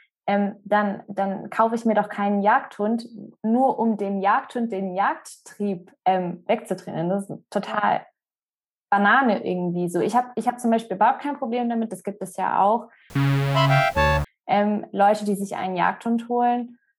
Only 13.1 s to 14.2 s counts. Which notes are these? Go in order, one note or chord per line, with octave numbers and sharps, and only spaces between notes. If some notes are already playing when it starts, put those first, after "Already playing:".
C#3
E5 B5 C6
E5 F5 G5
D2 C#5 A5